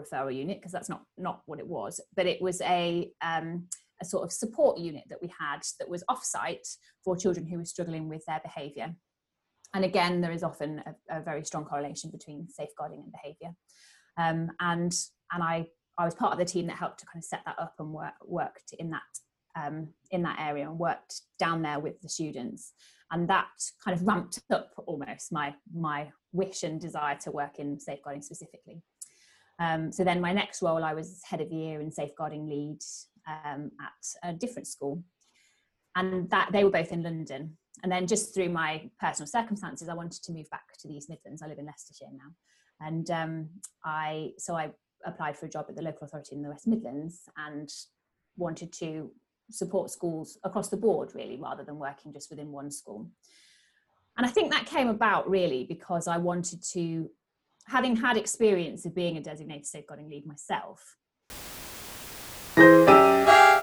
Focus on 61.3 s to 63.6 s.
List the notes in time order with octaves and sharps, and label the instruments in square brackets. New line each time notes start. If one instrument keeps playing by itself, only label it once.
[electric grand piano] E3 G#4 C5 [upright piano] G6 A#6
[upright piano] F#2 G4 E6 [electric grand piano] D5 D#7
[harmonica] G4 G#4 F5 [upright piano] E5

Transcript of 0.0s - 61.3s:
referral unit because that's not not what it was, but it was a um, a sort of support unit that we had that was off-site for children who were struggling with their behaviour. And again, there is often a, a very strong correlation between safeguarding and behaviour. Um, and and I I was part of the team that helped to kind of set that up and work, worked in that um, in that area and worked down there with the students, and that kind of ramped up almost my my wish and desire to work in safeguarding specifically. Um, so then my next role, I was head of year and safeguarding lead um, at a different school, and that they were both in London. And then just through my personal circumstances, I wanted to move back to the East Midlands. I live in Leicestershire now, and um, I so I applied for a job at the local authority in the West Midlands and wanted to support schools across the board, really, rather than working just within one school. And I think that came about really because I wanted to, having had experience of being a designated safeguarding lead myself,